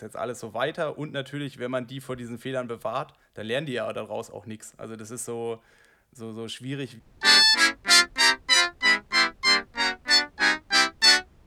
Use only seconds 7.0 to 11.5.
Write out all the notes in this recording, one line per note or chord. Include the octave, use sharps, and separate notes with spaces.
G#3 B3 D4 G4 A5
A#3 C#4 E4
G3 C4 F4
C4 E4 G4 A#5
C4 B5
F4
G#3 C4 E4 B5
G3 B3 E4 G4 C6
G3 A#3 D4 G4 C6
A#3 C#4 F#4 A#5
B3 D4 F#4 A5
G3 C4 D#4 F#4 G#5
G3 C4 E4 G4 G5
A3 D4 F#4 A5